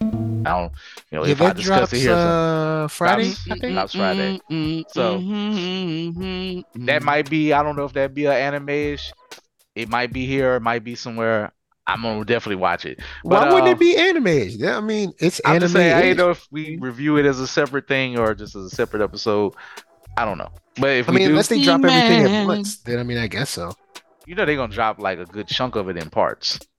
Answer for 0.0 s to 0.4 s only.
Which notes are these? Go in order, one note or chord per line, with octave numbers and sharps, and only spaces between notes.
A3
A2 A#3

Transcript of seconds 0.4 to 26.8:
I don't, you know, Yeah, if I discuss drops it here, so uh, Friday, Drops- I think. drops Friday. Mm, So, mhm, mhm, that might be. I don't know if that be an anime-ish. It might be here. It might be somewhere. I'm gonna definitely watch it. Why wouldn't uh, it be anime? Yeah, I mean, it's I'm anime. just saying. I ish. didn't know if we review it as a separate thing or just as a separate episode. I don't know. But if I we mean, do, unless they drop everything at once, then I mean, I guess so. you know they're gonna drop like a good chunk of it in parts,